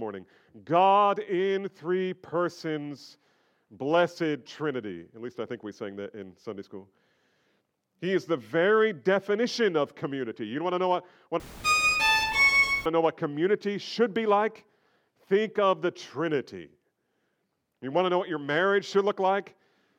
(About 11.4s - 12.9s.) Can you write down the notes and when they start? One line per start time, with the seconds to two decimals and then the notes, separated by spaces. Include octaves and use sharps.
11.64 D#6
12.00 A5
12.34 C#6